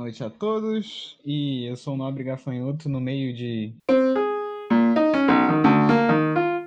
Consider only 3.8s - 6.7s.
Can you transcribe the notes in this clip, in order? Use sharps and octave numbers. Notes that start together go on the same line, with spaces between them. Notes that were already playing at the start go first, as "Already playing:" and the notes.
C4
G#4
A#2
D#4
C#4
B1
D#3
D2
A#3
D#3
F4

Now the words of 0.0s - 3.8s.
noite a todos. E eu sou o Nobre Gafanhoto no meio de,